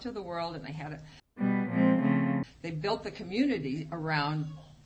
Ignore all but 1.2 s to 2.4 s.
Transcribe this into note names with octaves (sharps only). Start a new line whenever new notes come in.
B2 G3 B3
A#2 F3 G#3 C4
C#3 F3 A3 C4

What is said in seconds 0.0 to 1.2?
into the world and they had a,